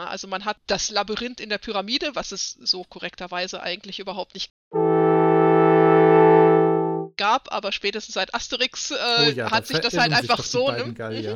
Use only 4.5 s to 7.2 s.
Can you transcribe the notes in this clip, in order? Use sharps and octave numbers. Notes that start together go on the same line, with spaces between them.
E3 G4 A4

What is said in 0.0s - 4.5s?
Also man hat das Labyrinth in der Pyramide, was es so korrekterweise eigentlich überhaupt nicht